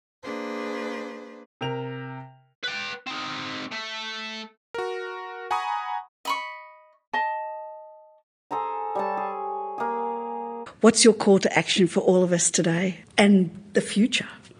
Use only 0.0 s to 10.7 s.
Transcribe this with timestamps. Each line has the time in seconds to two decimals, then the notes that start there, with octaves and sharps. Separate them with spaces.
0.24 A#3 D4 G#4 B4 C5
1.61 C3 A#4 F7
2.64 B4 G5
3.07 C4 D#4
3.72 A3
4.74 F#4 A#4
5.51 F#5 G#5 A#5 B5 C#6 D#6
6.25 D#5 B5 C#6
7.13 D#5 A5
8.51 G#4 A4 C5 A#5
8.95 G3 C#5 A5
9.17 G#4
9.78 A#3 G#4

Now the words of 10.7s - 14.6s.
What's your call to action for all of us today and the future?